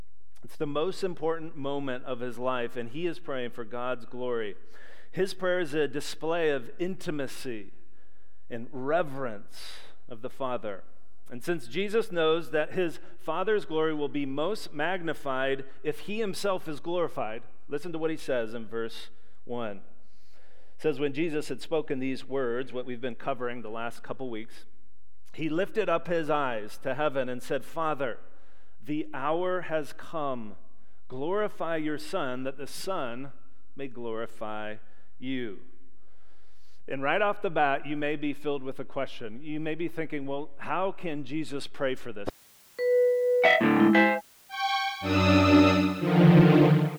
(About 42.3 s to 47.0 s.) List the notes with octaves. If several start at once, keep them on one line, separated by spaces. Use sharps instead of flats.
B4
D#5 E5 F#5
A2 D3
G#3 E4
C5 E5 G#5
G5 C#6
F#2 D4 D#6 E6
D3 D#3 F3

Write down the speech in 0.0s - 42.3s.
It's the most important moment of his life, and he is praying for God's glory. His prayer is a display of intimacy and reverence of the Father. And since Jesus knows that his Father's glory will be most magnified if he himself is glorified, listen to what he says in verse 1. Says, When Jesus had spoken these words, what we've been covering the last couple weeks, he lifted up his eyes to heaven and said, Father, the hour has come. Glorify your Son, that the Son may glorify you. And right off the bat, you may be filled with a question. You may be thinking, well, how can Jesus pray for this?